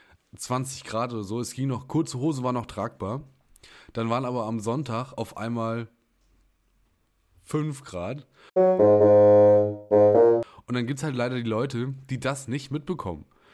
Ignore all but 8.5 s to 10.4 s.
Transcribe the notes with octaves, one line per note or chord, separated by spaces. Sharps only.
F#3
G#2
G#2
G#2
A#2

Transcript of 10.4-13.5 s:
Und dann gibt's halt leider die Leute, die das nicht mitbekommen.